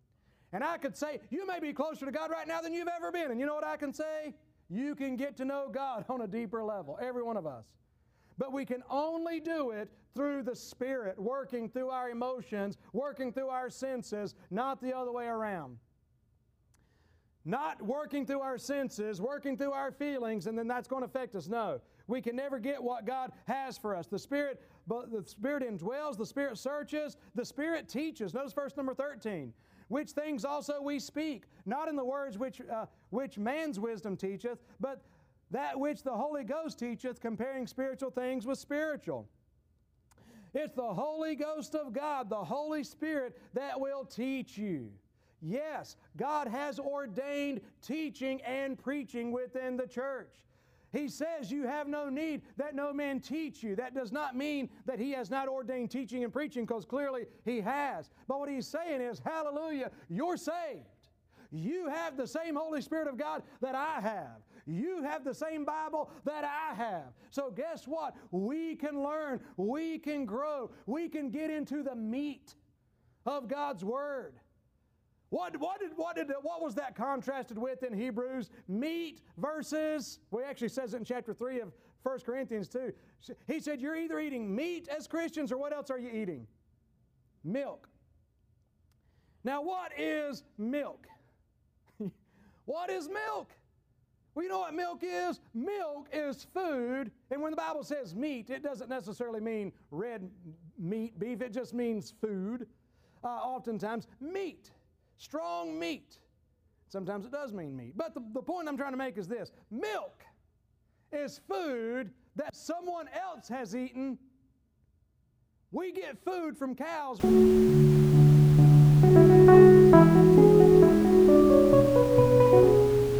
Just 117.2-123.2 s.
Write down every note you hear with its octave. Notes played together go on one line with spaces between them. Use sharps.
A3 F#4
D3
D3
D3
G#3 F#4
E4
F#4
G#3 F#4
E3 E4
F#4
C#4 G#4
F#4
G#3 E4
F#4
D4 D5
C#5
B2 C#5
B4
B2 B4
B4
F#4
C#4 G#4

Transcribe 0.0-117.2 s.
And I could say, you may be closer to God right now than you've ever been. And you know what I can say? You can get to know God on a deeper level, every one of us. But we can only do it through the Spirit, working through our emotions, working through our senses, not the other way around. Not working through our senses, working through our feelings, and then that's going to affect us. No. We can never get what God has for us. The Spirit, but the Spirit indwells, the Spirit searches, the Spirit teaches. Notice verse number 13 which things also we speak, not in the words which, uh, which man's wisdom teacheth, but that which the Holy Ghost teacheth, comparing spiritual things with spiritual. It's the Holy Ghost of God, the Holy Spirit, that will teach you. Yes, God has ordained teaching and preaching within the church. He says you have no need that no man teach you. That does not mean that he has not ordained teaching and preaching, because clearly he has. But what he's saying is, hallelujah, you're saved. You have the same Holy Spirit of God that I have. You have the same Bible that I have. So, guess what? We can learn, we can grow, we can get into the meat of God's Word. What, what, did, what, did, what was that contrasted with in Hebrews? Meat versus, well, he actually says it in chapter 3 of 1 Corinthians too. He said, You're either eating meat as Christians or what else are you eating? Milk. Now, what is milk? what is milk? Well, you know what milk is? Milk is food, and when the Bible says meat, it doesn't necessarily mean red meat, beef, it just means food. Uh, oftentimes, meat strong meat. Sometimes it does mean meat. But the, the point I'm trying to make is this milk is food that someone else has eaten. We get food from cows.